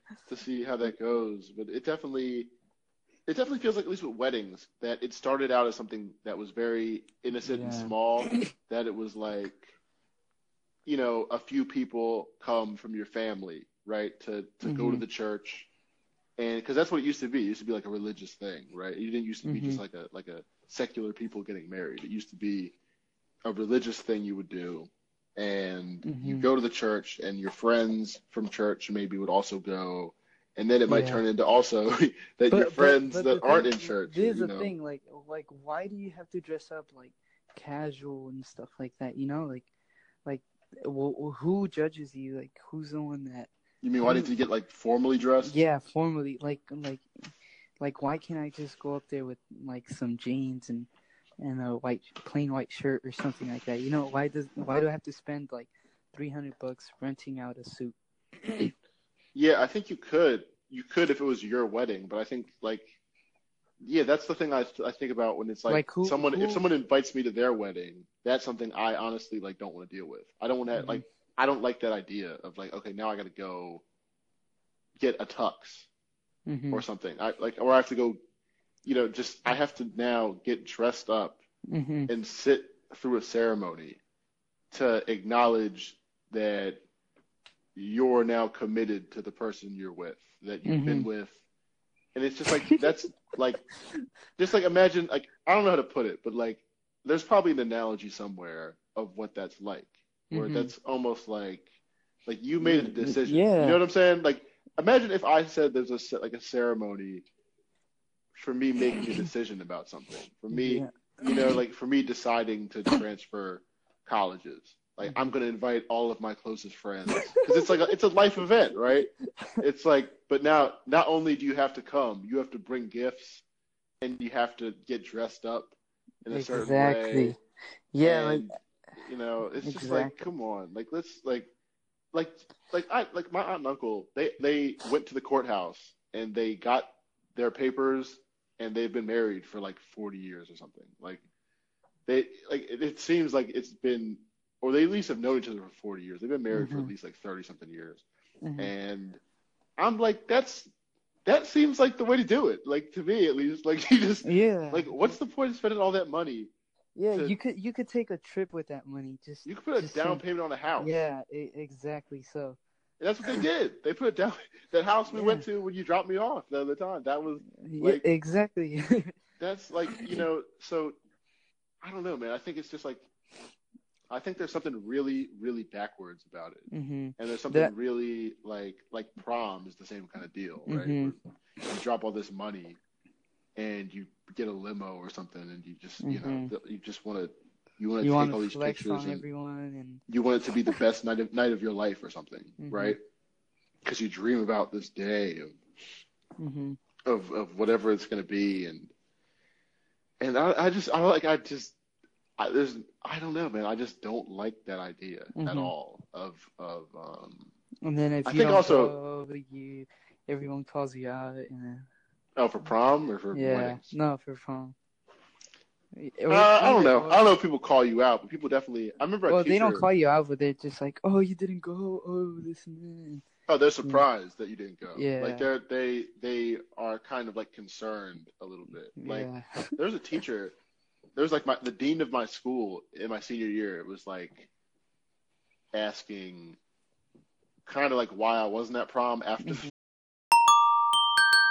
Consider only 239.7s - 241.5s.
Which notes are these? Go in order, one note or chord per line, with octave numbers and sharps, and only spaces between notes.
A#5
D6
G7
G6
G6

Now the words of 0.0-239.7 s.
to see how that goes. But it definitely, it definitely feels like at least with weddings that it started out as something that was very innocent and small. That it was like, you know, a few people come from your family, right, to to go to Mhm. the church, and because that's what it used to be. It used to be like a religious thing, right? It didn't used to be just Mhm. like a like a secular people getting married. It used to be a religious thing you would do and you Mhm. go to the church and your friends from church maybe would also go and then it might Yeah. turn into also that But- your friends but that aren't thing- in church This is you the know thing, like like why do you have to dress up like casual and stuff like that? You know, like like well, who judges you? Like who's the one that you mean why did you get like formally dressed Yeah, formally, like like like why can't I just go up there with like some jeans and and a white plain white shirt or something like that? You know, why does why do I have to spend like three hundred bucks renting out a suit? yeah i think you could you could if it was your wedding but i think like yeah that's the thing i, I think about when it's like, Like, who- someone who- if someone invites me to their wedding that's something i honestly like don't want to deal with i don't want to Mhm. like i don't like that idea of like okay now i gotta go get a tux hmm or something. I like, or I have to go, you know, just I have to now get dressed up hmm and sit through a ceremony to acknowledge that you're now committed to the person you're with, that you've been with. And it's just like, that's like, just like imagine, like, I don't know how to put it, but like, there's probably an analogy somewhere of what that's like, where Mhm. that's almost like, Like you made a decision. Yeah. You know what I'm saying? Like imagine if I said there's a like a ceremony for me making a decision about something. For me, Yeah. you know, like for me deciding to transfer colleges. Like I'm gonna invite all of my closest friends because it's like a, it's a life event, right? It's like, but now not only do you have to come, you have to bring gifts, and you have to get dressed up in a certain way. Exactly. Yeah, like And, you know, it's just like, come on, like let's like, like, like I like my aunt and uncle. They they went to the courthouse and they got their papers, and they've been married for like forty years or something. Like they like it, it seems like it's been, or they at least have known each other for forty years. They've been married for at least like thirty something years, mhm. and I'm like, that's that seems like the way to do it. Like to me, at least, like you just yeah, like, what's the point of spending all that money? Yeah. to- You could you could take a trip with that money. Just You could put a down payment on a house. yeah, e- exactly. So And that's what they did. They put it down. That house we Yeah. went to when you dropped me off the other time. That was yeah, exactly. that's like you know. So I don't know, man. I think it's just like I think there's something really, really backwards about it, hmm and there's something That- really like like prom is the same kind of deal, right? Mhm. You drop all this money, and you get a limo or something, and you just you know Mhm. th- you just want to you want to You take all these pictures and everyone, and you want it to be the best night of night of your life or something, Mhm. right? Because you dream about this day of hmm of of whatever it's going to be and and I, I just I like I just I, there's I don't know man I just don't like that idea at Mhm. all of of um and then if I you think also- go, you everyone calls you out, and oh for prom or for yeah, weddings no, for prom. uh, I don't know I don't know if people call you out but people definitely I remember a Well, they don't call you out, but they're just like, "Oh, you didn't go. Oh, this and that." oh they're surprised that you didn't go Yeah. like they're they they are kind of like concerned a little bit like yeah. there's a teacher there's like my the dean of my school in my senior year it was like asking kind of like why I wasn't at prom after the Mhm.